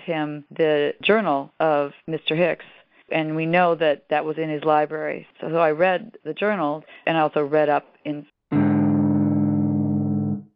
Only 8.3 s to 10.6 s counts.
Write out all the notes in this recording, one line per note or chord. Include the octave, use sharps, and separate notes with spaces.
G#2 D3